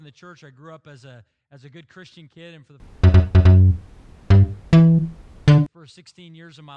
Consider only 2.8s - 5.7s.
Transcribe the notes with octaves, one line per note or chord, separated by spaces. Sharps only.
F#2
F#2
F#2
F#2
G2
E3
D3